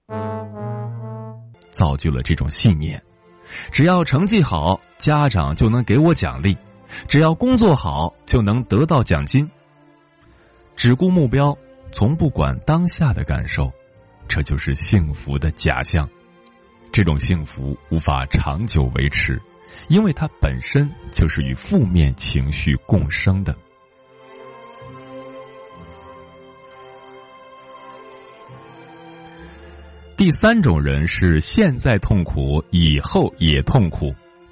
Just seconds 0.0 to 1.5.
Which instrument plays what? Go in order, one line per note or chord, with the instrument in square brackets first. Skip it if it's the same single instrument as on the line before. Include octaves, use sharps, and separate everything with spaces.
[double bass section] G#2 [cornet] A3
[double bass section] A#2 [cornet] G#3
[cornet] A3